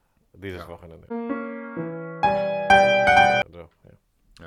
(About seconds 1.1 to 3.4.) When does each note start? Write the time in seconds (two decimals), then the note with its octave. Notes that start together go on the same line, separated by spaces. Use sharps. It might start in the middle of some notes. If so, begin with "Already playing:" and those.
Already playing: A#3
1.29 C#4
1.77 E3
2.23 G3 G#5
2.70 G3 G5
3.07 F#5
3.17 G3 G5